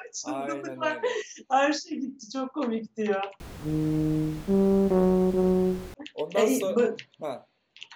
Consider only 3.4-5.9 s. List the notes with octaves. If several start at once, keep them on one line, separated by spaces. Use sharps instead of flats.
D#3
G3
F#3
F#3